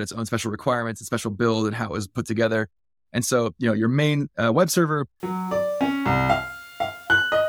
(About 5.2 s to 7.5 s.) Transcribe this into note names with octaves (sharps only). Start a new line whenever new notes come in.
F#3
D5
C#4
C2
F5
F5
F#6
D#5